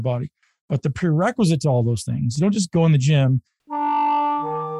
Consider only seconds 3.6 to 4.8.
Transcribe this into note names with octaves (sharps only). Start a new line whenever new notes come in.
D4 A#5
D6
D#3 D6